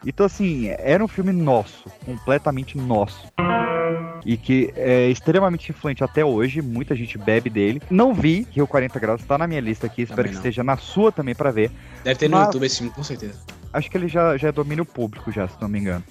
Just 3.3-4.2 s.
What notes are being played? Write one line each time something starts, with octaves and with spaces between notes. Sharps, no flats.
F3
A#3
E3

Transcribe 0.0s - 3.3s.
Então, assim, era um filme nosso, completamente nosso.